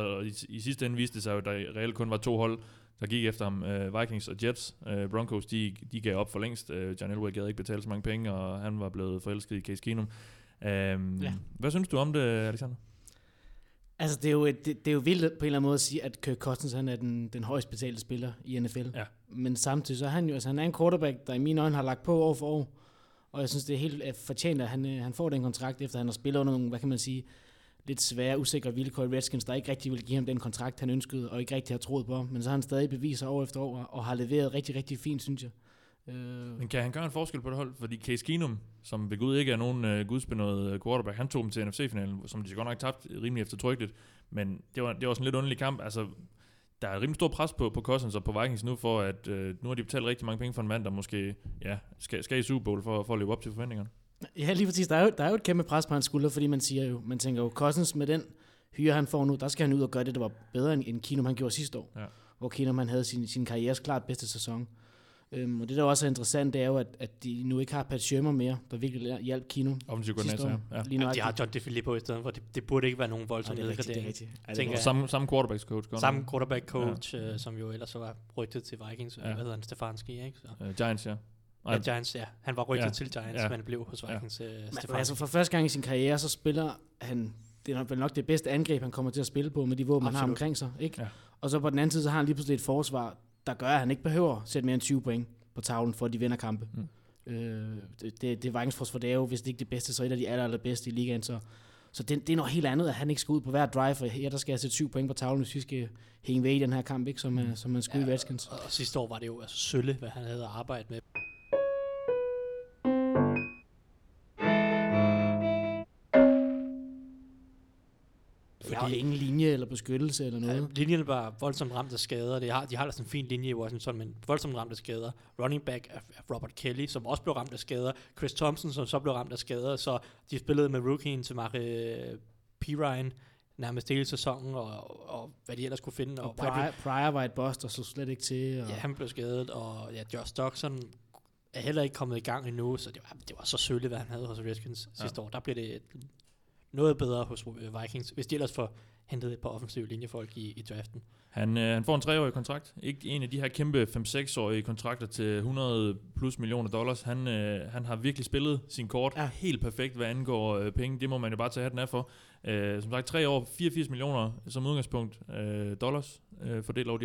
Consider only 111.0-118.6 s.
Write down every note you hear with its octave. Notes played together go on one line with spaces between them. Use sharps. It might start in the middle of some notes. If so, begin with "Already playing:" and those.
D#7
C#5
B4
C4
G1
D#7
E3 G#3 A4
G#2 E4
E4
C4 C#5 D#5